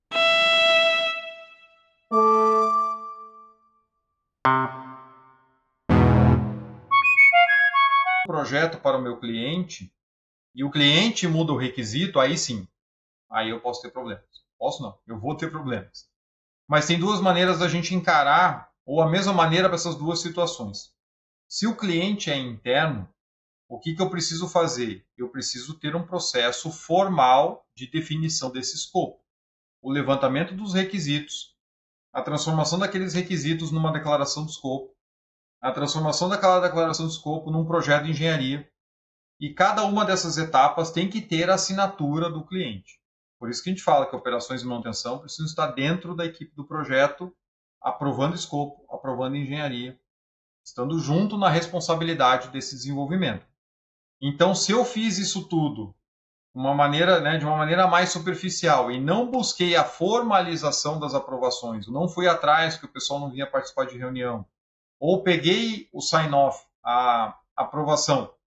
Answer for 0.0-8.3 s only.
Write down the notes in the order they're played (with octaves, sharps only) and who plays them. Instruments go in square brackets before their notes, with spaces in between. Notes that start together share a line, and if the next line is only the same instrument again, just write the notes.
[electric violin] E5
[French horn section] A3 [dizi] D6
[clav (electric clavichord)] C3
[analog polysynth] E2 G#2 B2
[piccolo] C#6
D#7
C#7
F5
G#6
C#6
C#6
F#5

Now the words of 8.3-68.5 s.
projeto para o meu cliente, e o cliente muda o requisito, aí sim, aí eu posso ter problemas. Posso não, eu vou ter problemas. Mas tem duas maneiras da gente encarar, ou a mesma maneira para essas duas situações. Se o cliente é interno, o que, que eu preciso fazer? Eu preciso ter um processo formal de definição desse escopo. O levantamento dos requisitos, a transformação daqueles requisitos numa declaração de escopo, a transformação daquela declaração de escopo num projeto de engenharia. E cada uma dessas etapas tem que ter a assinatura do cliente. Por isso que a gente fala que operações de manutenção precisam estar dentro da equipe do projeto, aprovando escopo, aprovando engenharia, estando junto na responsabilidade desse desenvolvimento. Então, se eu fiz isso tudo uma maneira, né, de uma maneira mais superficial e não busquei a formalização das aprovações, não fui atrás que o pessoal não vinha participar de reunião, ou peguei o sign-off, a aprovação